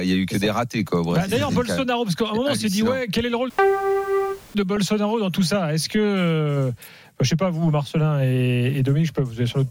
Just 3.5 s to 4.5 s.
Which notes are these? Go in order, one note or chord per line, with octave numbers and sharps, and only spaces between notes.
G4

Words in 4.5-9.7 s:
de Bolsonaro dans tout ça? Est-ce que. Euh, je sais pas, vous, Marcelin et, et Dominique, je peux, vous avez sans doute